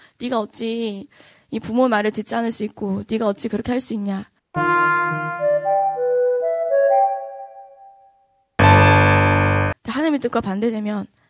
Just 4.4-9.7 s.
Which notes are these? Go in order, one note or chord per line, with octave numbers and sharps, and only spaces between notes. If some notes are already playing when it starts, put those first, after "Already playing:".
D#3 F4
D5
G5
B4
E5
C#5
G5
G1 A5